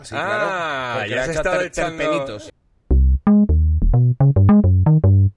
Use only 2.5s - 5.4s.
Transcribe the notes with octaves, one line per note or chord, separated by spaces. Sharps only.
C2
G#3
D#2
D#1
B2
C#3
G2
G#3
F#2
D#3
G2